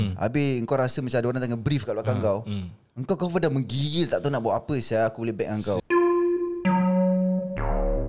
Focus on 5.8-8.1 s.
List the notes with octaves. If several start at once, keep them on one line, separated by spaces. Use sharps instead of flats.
F4
F#3
D1